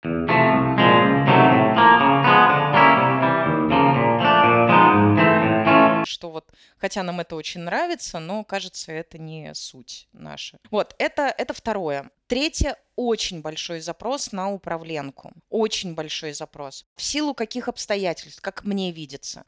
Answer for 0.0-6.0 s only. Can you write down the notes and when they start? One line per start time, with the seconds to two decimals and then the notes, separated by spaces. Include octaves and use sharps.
0.05 E2
0.29 C3 F3 A3
0.53 C2
0.78 A#2 F3 G#3
1.02 C#2
1.27 C3 D#3 F#3 A3
1.52 A2
1.76 F3 A#3
2.00 C#3
2.24 F3 G#3 B3
2.50 D3
2.73 G3 A#3 C#4 E4
2.97 C3
3.22 E3 G3
3.46 D#2
3.71 C#3 F3 A#3
3.96 A#2
4.20 F3 A3 D4
4.44 A#2
4.69 F3 G#3 B3 D#4
4.94 G#2
5.17 E3 A3 C4
5.42 A2
5.66 E3 A3 C#4 F4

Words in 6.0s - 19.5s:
что вот, хотя нам это очень нравится, но, кажется, это не суть наша. Вот, это, это второе. Третье– очень большой запрос на управленку. Очень большой запрос. В силу каких обстоятельств, как мне видится.